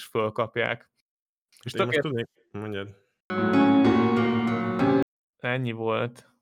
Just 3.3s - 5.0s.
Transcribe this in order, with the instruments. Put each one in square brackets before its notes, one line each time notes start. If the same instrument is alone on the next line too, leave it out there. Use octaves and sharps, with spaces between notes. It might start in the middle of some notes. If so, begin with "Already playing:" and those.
Already playing: [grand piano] G#2 [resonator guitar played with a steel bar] F#3
[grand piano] A2
[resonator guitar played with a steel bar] C#4
[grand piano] A#2 [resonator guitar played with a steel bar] F#4
[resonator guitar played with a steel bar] A#3
F#3
[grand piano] C3 [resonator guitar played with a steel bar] C#4